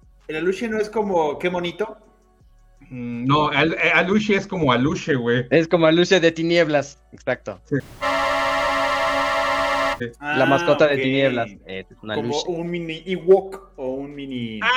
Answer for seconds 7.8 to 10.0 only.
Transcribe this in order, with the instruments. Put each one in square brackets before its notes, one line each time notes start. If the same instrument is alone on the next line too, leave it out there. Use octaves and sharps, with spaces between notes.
[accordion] C#4 D5 E5 A#5 C6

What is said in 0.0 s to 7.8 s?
el aluche no es como, qué bonito, no, eh, Aluche es como Aluche, güey. Es como Aluche de tinieblas, exacto.